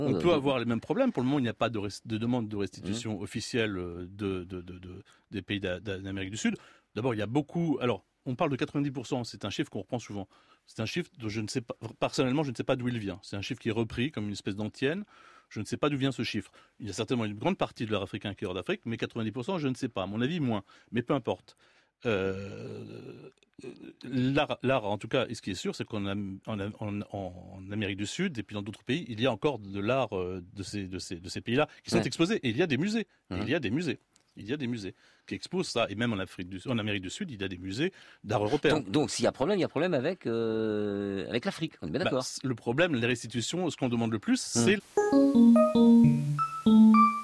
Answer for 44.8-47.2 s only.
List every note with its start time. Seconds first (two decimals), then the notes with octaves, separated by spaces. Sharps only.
44.97 G#4
45.12 C#4
45.35 A#3
45.56 D#5
45.75 A#3
46.04 D3
46.39 E6
46.66 A3
46.94 D6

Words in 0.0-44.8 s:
On euh, peut avoir les mêmes problèmes. Pour le moment, il n'y a pas de, de demande de Mmh. restitution officielle euh, de, de, de, de- des pays d'A- d'A- d'Amérique du Sud. D'abord, il y a beaucoup. Alors, on parle de 90%. C'est un chiffre qu'on reprend souvent. C'est un chiffre dont je ne sais pas. Personnellement, je ne sais pas d'où il vient. C'est un chiffre qui est repris comme une espèce d'antienne. Je ne sais pas d'où vient ce chiffre. Il y a certainement une grande partie de l'art africain qui est hors d'Afrique, mais 90%, je ne sais pas. À mon avis, moins. Mais peu importe. Euh, l'art, l'art, en tout cas, et ce qui est sûr, c'est qu'en Am- en, Am- en, en Amérique du Sud et puis dans d'autres pays, il y a encore de l'art euh, de ces, de ces, de ces pays-là qui sont Ouais. exposés. Et il y a des musées. Mhm. Il y a des musées. Il y a des musées qui exposent ça. Et même en Afrique du, en Amérique du Sud, il y a des musées d'art européen. Donc, s'il y a problème, il y a problème avec, euh, avec l'Afrique. On est bien Bah, d'accord. le problème, les restitutions, ce qu'on demande le plus, c'est Hmm.